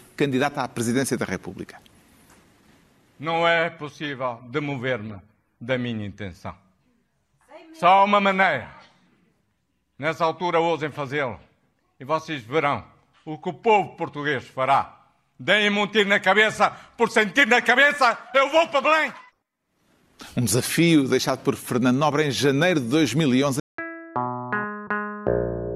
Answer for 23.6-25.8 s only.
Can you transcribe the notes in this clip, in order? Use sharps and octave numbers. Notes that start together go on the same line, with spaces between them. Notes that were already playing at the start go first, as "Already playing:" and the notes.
E4
B2
G#3
G#3
A#1